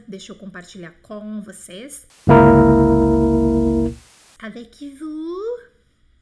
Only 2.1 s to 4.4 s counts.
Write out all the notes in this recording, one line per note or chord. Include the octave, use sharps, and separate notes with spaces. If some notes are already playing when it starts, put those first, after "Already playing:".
G1 C#2 A#3 E4 A#4